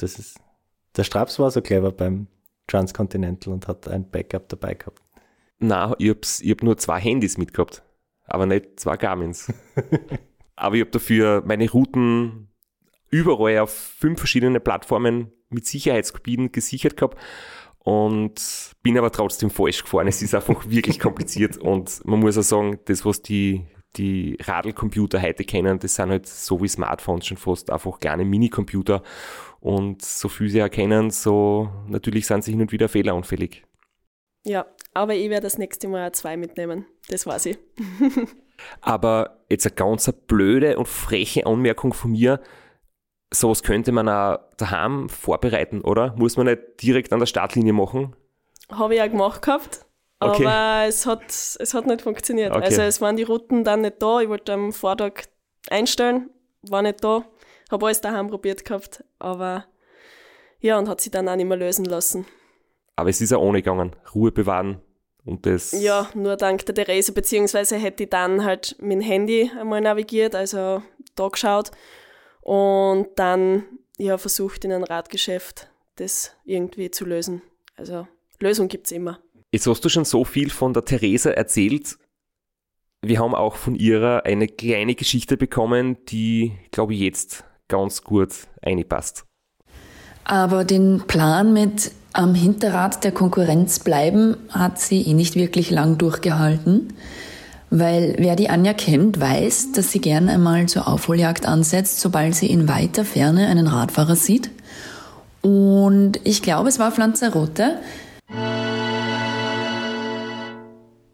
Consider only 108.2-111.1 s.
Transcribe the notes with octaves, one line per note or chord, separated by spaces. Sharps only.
A#2 C#4 A4 E5 B5 F#6